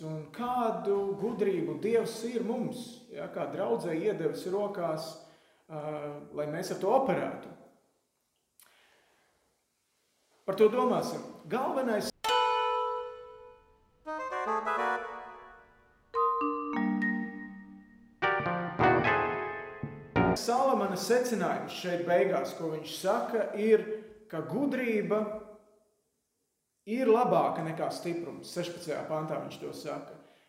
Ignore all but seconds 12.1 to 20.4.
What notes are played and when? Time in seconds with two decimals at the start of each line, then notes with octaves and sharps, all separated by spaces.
12.24 A4 B4
14.06 D#4
14.19 C5
14.31 F#4 C5 D5
14.46 A3 G#4
14.66 G#4 B4 E5
14.77 A#3 F#4 B4 D5
16.14 A#4 C6 D#6
16.41 D4
16.73 G3 A#3
17.02 A#6
18.22 F#4 G4 A#4 D5
18.46 F3
18.79 E2 B2 D#3 A#3 D4 F#4
19.04 G#4 A4 C5 E5 G#5
20.16 A#1 F#2 A#4